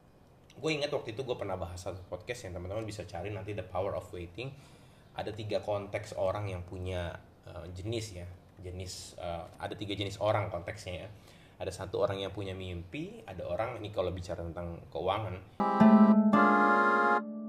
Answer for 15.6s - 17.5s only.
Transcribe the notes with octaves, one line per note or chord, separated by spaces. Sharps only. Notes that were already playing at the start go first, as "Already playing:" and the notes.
Already playing: G#3 C4 E4 G4
A3
A#3 C#4 D4 F4 G#4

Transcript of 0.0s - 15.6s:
Gue ingat waktu itu gue pernah bahas satu podcast yang teman-teman bisa cari nanti the power of waiting. Ada tiga konteks orang yang punya uh, jenis ya. Jenis uh, ada tiga jenis orang konteksnya ya. Ada satu orang yang punya mimpi ada orang ini kalau bicara tentang keuangan